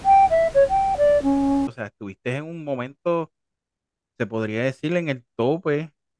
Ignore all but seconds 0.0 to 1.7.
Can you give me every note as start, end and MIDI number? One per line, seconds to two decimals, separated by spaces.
0.05 0.25 79
0.30 0.47 76
0.54 0.63 73
0.70 0.94 79
0.97 1.21 74
1.22 1.64 61